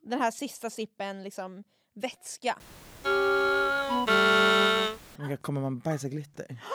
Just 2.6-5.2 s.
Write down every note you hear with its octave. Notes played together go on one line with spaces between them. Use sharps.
C#4 G4 F6
B3 B5
G3 A3 F6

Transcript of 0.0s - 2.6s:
Den här sista sippen liksom vätska.